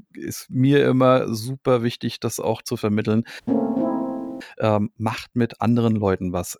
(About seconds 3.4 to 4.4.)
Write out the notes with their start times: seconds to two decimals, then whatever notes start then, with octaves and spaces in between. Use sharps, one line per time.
3.47 A3 A#3 C4 C#4
3.77 C4 D#4 E4